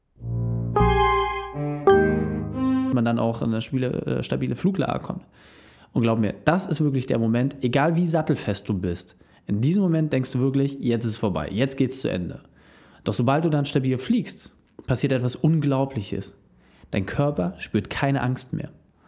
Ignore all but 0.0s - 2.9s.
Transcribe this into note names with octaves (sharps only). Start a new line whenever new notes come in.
A#1
A#1 G4 G#4 G#5 C6
D3
D#2 G#2 D#3 G4 G6
C4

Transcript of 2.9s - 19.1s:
man dann auch in eine stabile, äh, stabile Fluglage kommt. Und glaub mir, das ist wirklich der Moment, egal wie sattelfest du bist. In diesem Moment denkst du wirklich, jetzt ist es vorbei, jetzt geht es zu Ende. Doch sobald du dann stabil fliegst, passiert etwas Unglaubliches. Dein Körper spürt keine Angst mehr.